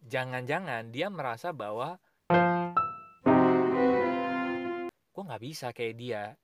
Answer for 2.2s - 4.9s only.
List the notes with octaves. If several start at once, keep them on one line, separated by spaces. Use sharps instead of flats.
F3 C5
E6
C3 F3 C4 D#4 F#4 G4
C4 F#4 B4
C4 F4